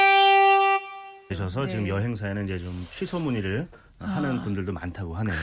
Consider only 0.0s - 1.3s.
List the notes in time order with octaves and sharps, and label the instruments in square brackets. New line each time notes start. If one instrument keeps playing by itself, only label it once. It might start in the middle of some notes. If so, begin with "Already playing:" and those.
Already playing: [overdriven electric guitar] G4